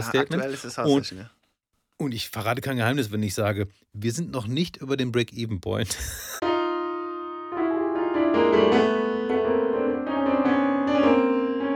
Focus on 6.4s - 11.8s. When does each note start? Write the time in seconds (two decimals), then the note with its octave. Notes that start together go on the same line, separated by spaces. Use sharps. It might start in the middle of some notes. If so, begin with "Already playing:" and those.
6.42 D#4 F4
7.52 F4
7.57 E4 F#4
7.71 G#4
7.76 F4 G4
7.95 D#4 F4
8.14 D4 E4
8.34 G#3 A#3
8.52 G3 A3
8.72 A3 B3
9.30 A3 B3
9.44 A#3 C4
9.73 C4 D4
9.87 C4 D4
10.07 C#4 D#4
10.17 C#4
10.26 C4 D4
10.45 B3 C#4
10.87 D4
10.95 C#4
11.03 A#3 C4
11.60 C#4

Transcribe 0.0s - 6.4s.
Statement. Aktuell ist es House Session, ja. Und ich verrate kein Geheimnis, wenn ich sage, wir sind noch nicht über dem Break-Even-Point.